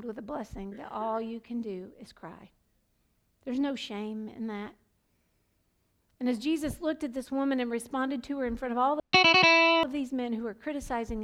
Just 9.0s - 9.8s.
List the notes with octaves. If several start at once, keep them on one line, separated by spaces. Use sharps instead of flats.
F#4
E4
F#4
E4